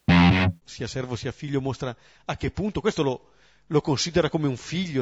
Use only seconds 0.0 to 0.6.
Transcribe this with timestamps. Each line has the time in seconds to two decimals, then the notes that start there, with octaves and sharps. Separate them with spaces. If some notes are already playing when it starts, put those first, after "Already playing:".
0.09 F2
0.31 F#2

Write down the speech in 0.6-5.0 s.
sia servo sia figlio, mostra a che punto questo lo, lo considera come un figlio